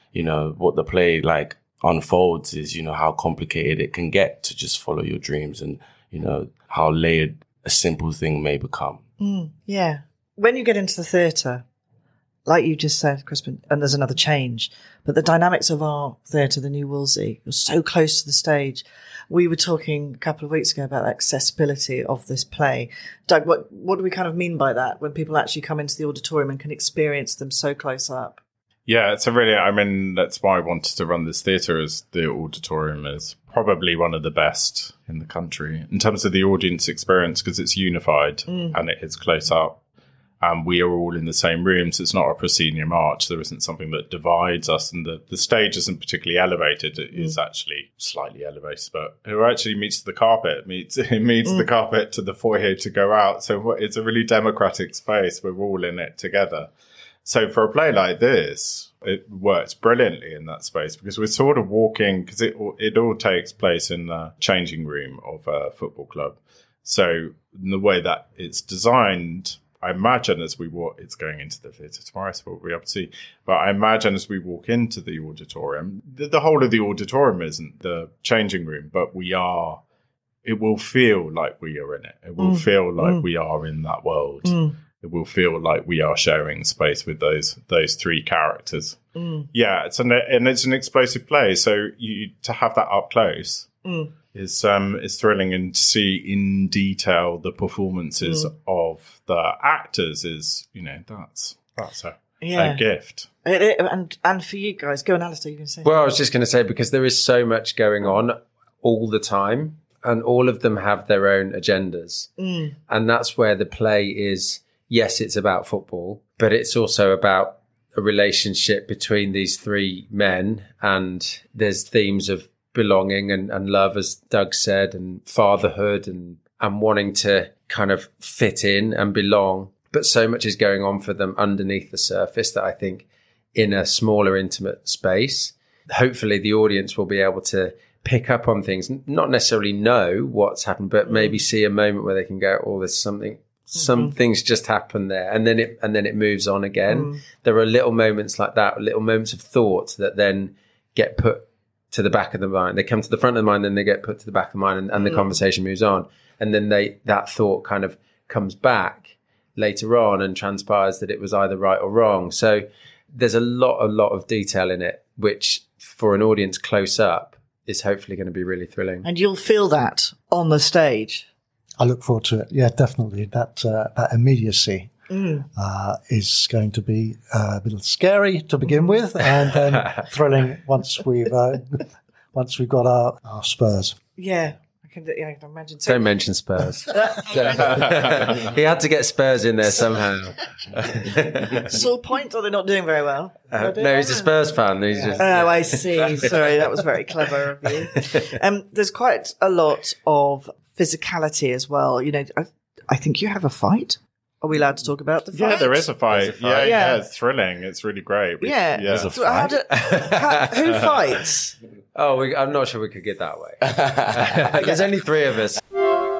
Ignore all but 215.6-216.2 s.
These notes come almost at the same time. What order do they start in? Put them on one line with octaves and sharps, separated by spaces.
G4 F5 F4 E5 C#5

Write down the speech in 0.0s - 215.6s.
you know what the play like unfolds is you know how complicated it can get to just follow your dreams and you know how layered a simple thing may become. Mm, yeah. When you get into the theatre, like you just said, Crispin, and there's another change, but the dynamics of our theatre, the New Wolsey, you're so close to the stage. We were talking a couple of weeks ago about the accessibility of this play. Doug, what, what do we kind of mean by that when people actually come into the auditorium and can experience them so close up? Yeah, it's a really. I mean, that's why I wanted to run this theatre. As the auditorium is probably one of the best in the country in terms of the audience experience because it's unified mm. and it is close up, and we are all in the same rooms. It's not a proscenium arch. There isn't something that divides us, and the the stage isn't particularly elevated. It is mm. actually slightly elevated, but it actually meets the carpet. meets It meets the mm. carpet to the foyer to go out. So it's a really democratic space. We're all in it together. So for a play like this, it works brilliantly in that space because we're sort of walking because it it all takes place in the changing room of a football club. So in the way that it's designed, I imagine as we walk, it's going into the theatre tomorrow, so we'll be able to see. But I imagine as we walk into the auditorium, the, the whole of the auditorium isn't the changing room, but we are. It will feel like we are in it. It will mm. feel like mm. we are in that world mm. It will feel like we are sharing space with those those three characters. Mm. Yeah, it's an and it's an explosive play. So you to have that up close mm. is um is thrilling, and to see in detail the performances mm. of the actors is you know that's that's a, Yeah. a gift. It, it- and and for you guys, go on, Alastair, you can say. Well, I was just going to say because there is so much going on all the time, and all of them have their own agendas, and that's where the play is. Yes, it's about football, but it's also about a relationship between these three men, and there's themes of belonging and, and love, as Doug said, and fatherhood, and and wanting to kind of fit in and belong. But so much is going on for them underneath the surface that I think in a smaller, intimate space. Hopefully, the audience will be able to pick up on things, not necessarily know what's happened, but maybe mm. see a moment where they can go, "Oh, there's something." Some mm-hmm. things just happen there, and then it and then it moves on again. Mm. There are little moments like that, little moments of thought that then get put to the back of the mind. They come to the front of the mind, then they get put to the back of the mind, and, and the mm. conversation moves on. And then they that thought kind of comes back later on and transpires that it was either right or wrong. So there's a lot, a lot of detail in it, which for an audience close up is hopefully going to be really thrilling. and you'll feel that on the stage. I look forward to it. Yeah, definitely. That uh, that immediacy uh, is going to be uh, a little scary to begin with, and then thrilling once we've uh, once we've got our, our Spurs. Yeah, I can, yeah, I can imagine. So, Don't mention Spurs. he had to get Spurs in there somehow. sore point, or they're not doing very well? Uh, no, he's a Spurs fan. He's just, Oh, I see. Sorry, that was very clever of you. Um, there's quite a lot of physicality as well. You know, I, I think you have a fight. Are we allowed to talk about the fight? Yeah, there is a fight. A fight. Yeah, Yeah. yeah, it's thrilling. It's really great. We- Yeah. yeah. So how do- how- who fights? oh, we, I'm not sure we could get that way. There's only three of us.